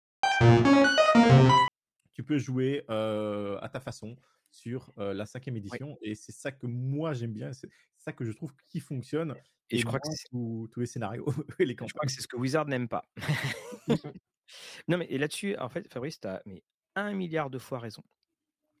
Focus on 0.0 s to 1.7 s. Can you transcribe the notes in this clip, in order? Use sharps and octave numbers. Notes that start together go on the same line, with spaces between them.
G5
A#2
C#4
F#6
D#5
A#3
C3
B5